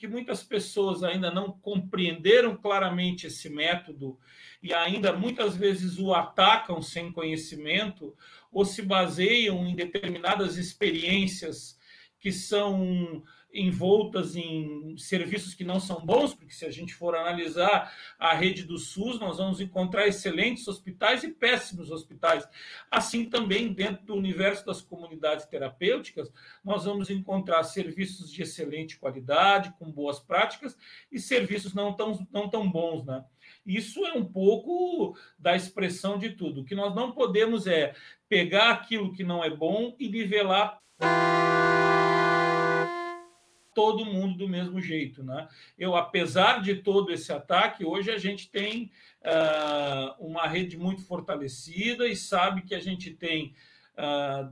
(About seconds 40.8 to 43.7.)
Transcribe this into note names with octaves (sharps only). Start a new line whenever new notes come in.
E3 F4 G4 B4